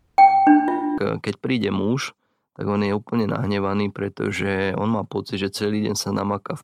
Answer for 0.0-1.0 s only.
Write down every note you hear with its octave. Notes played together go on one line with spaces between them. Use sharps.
G5
D4
F4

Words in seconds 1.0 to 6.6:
uh, keď príde muž, tak on je úplne nahnevaný, pretože on má pocit, že celý deň sa namaká v